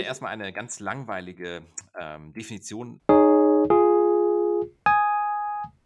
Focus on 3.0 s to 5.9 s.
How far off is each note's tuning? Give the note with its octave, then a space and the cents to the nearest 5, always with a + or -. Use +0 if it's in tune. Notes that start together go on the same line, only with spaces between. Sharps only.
D#4 -20 G#4 +0 C#5 +0
F4 +0 G#4 +0
G#5 +0 D#6 +0